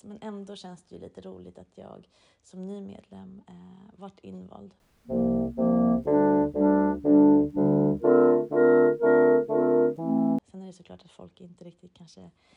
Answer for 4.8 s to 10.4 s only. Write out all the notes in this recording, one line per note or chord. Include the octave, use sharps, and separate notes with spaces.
C2 C3 F3 A#3
C2 C3 F3 A#3
D2 D3 G3 D4
D2 D3 G3 D4
D2 D3 G3 D4
D2 D3 G3 D4
D3 A3 C4 F4 A#4
D3 A3 C4 F4 A#4
D3 A3 C4 F4 A#4
D3 A3 C4 F4 A#4
E3 A3 C4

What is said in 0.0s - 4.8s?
Men ändå känns det ju lite roligt att jag som ny medlem eh, vart invald.